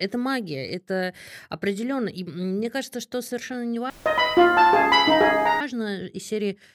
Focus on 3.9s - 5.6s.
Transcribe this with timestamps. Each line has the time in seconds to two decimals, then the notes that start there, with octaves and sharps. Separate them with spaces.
4.06 D#5
4.18 B5
4.37 F4
4.57 A5
4.73 G#4
4.92 B5
5.07 D#4
5.21 G#4
5.45 A#5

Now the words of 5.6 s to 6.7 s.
неважно из серии,